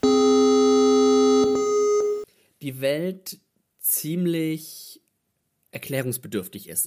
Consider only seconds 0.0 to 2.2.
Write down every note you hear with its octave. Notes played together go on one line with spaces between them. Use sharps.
C4 G#4
G#4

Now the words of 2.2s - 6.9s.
die Welt ziemlich erklärungsbedürftig ist.